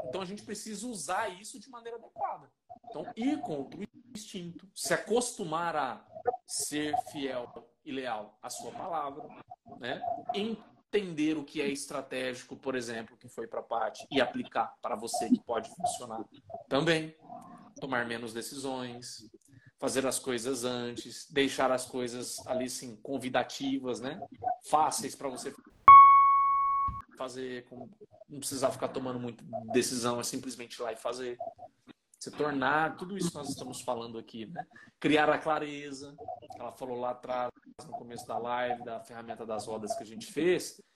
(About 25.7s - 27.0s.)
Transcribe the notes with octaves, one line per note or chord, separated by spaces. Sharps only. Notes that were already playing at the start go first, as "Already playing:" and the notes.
C#6